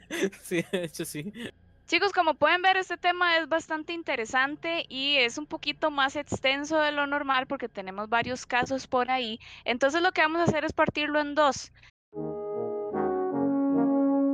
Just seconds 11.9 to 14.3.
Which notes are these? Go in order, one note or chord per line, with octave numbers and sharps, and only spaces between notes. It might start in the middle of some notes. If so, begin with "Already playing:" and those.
D#2 D#3 A#3 D#4 G#4
A#2 A#3
D#2 D#3 G#3 C#4 F#4
F#2 C#3 A#3 C#4
F#2 D#3 A#3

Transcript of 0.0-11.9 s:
Sí, de hecho sí. Chicos, como pueden ver, este tema es bastante interesante y es un poquito más extenso de lo normal porque tenemos varios casos por ahí. Entonces lo que vamos a hacer es partirlo en dos.